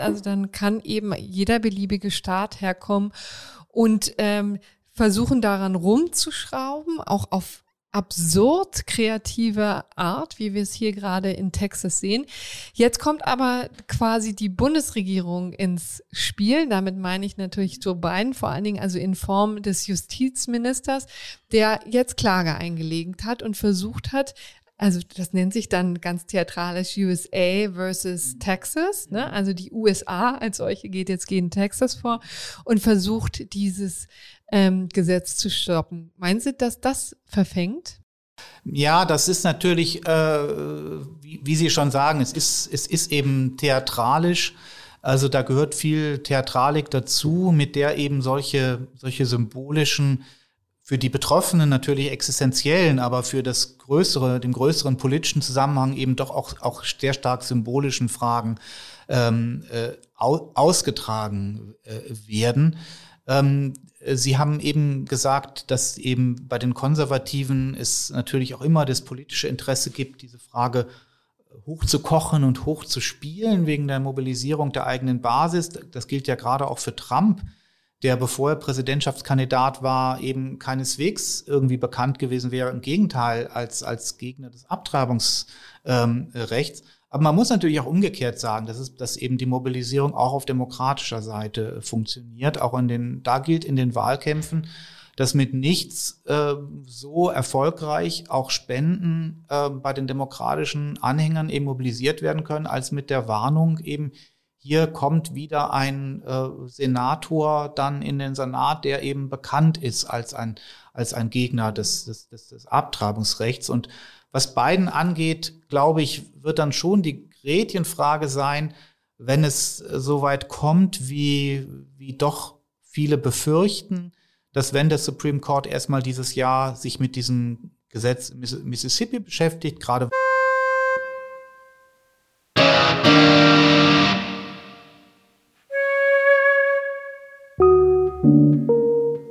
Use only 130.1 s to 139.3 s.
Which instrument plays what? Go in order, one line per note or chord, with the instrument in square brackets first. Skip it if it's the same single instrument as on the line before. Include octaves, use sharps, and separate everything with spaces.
[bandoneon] C5
[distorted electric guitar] C#3 E3 [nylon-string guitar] C#4 C#5 D#5
[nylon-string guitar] D#3 D4 [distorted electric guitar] G3 A#3
[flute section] C#5
[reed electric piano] D2 F#4 D#6
D3 A3 A#3 C#4 D4
A#4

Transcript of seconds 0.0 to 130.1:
Also dann kann eben jeder beliebige Staat herkommen und ähm, versuchen daran rumzuschrauben, auch auf absurd kreative Art, wie wir es hier gerade in Texas sehen. Jetzt kommt aber quasi die Bundesregierung ins Spiel. Damit meine ich natürlich Joe Biden, vor allen Dingen also in Form des Justizministers, der jetzt Klage eingelegt hat und versucht hat, also das nennt sich dann ganz theatralisch USA versus Texas, ne? Also die USA als solche geht jetzt gegen Texas vor und versucht dieses ähm, Gesetz zu stoppen. Meinen Sie, dass das verfängt? Ja, das ist natürlich, äh, wie, wie Sie schon sagen, es ist, es ist eben theatralisch. Also da gehört viel Theatralik dazu, mit der eben solche, solche symbolischen, für die Betroffenen natürlich existenziellen, aber für das größere, den größeren politischen Zusammenhang eben doch auch, auch sehr stark symbolischen Fragen ähm, äh, ausgetragen äh, werden. Ähm, Sie haben eben gesagt, dass eben bei den Konservativen es natürlich auch immer das politische Interesse gibt, diese Frage hoch zu kochen und hoch zu spielen wegen der Mobilisierung der eigenen Basis. Das gilt ja gerade auch für Trump, der, bevor er Präsidentschaftskandidat war, eben keineswegs irgendwie bekannt gewesen wäre. Im Gegenteil, als, als Gegner des Abtreibungsrechts. Ähm, aber man muss natürlich auch umgekehrt sagen, dass, es, dass eben die Mobilisierung auch auf demokratischer Seite funktioniert. Auch in den, da gilt in den Wahlkämpfen, dass mit nichts äh, so erfolgreich auch Spenden äh, bei den demokratischen Anhängern eben mobilisiert werden können, als mit der Warnung eben, hier kommt wieder ein äh, Senator dann in den Senat, der eben bekannt ist als ein, als ein Gegner des, des, des, des Abtreibungsrechts. Und was Biden angeht, glaube ich, wird dann schon die Gretchenfrage sein, wenn es soweit kommt, wie, wie doch viele befürchten, dass wenn der Supreme Court erstmal dieses Jahr sich mit diesem Gesetz Mississippi beschäftigt, gerade